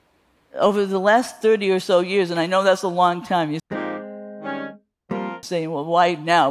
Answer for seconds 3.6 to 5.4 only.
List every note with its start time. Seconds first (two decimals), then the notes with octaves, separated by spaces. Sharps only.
3.72 A#2 F3 G#3 A#3 C4 D#4 G4
4.42 D#3 G3 C#4
5.11 F3 G3 A#3 C4 F4 A#4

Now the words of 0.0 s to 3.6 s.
over the last 30 or so years, and I know that's a long time, you're